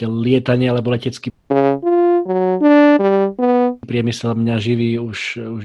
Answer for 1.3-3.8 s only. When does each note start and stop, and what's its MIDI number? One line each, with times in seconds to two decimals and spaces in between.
1.50 1.73 49
1.83 2.19 65
2.26 2.55 54
2.61 2.97 62
2.99 3.26 55
3.39 3.68 59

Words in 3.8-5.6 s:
priemysel mňa živí už, už